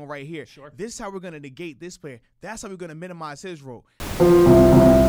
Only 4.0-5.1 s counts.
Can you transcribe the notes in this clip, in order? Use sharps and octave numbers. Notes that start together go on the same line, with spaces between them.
F3
C2
C2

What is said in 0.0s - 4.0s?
right here. Sure. This is how we're going to negate this player. That's how we're going to minimize his role.